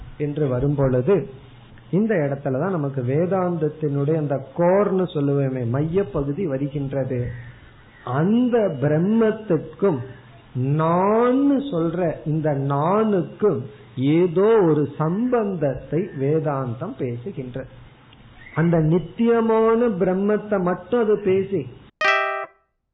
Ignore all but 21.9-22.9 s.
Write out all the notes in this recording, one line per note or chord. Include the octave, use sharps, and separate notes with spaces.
G4 D#5 E5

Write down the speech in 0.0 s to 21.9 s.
என்று வரும் பொழுது இந்த இடத்துலதான் நமக்கு வேதாந்தத்தினுடைய அந்த கோர்னு சொல்லுவேமே மைய பகுதி வருகின்றது. அந்த பிரம்மத்துக்கும் நான் சொல்ற இந்த நானுக்கும் ஏதோ ஒரு சம்பந்தத்தை வேதாந்தம் பேசுகின்ற. அந்த நித்தியமான பிரம்மத்தை மட்டும் அது பேசி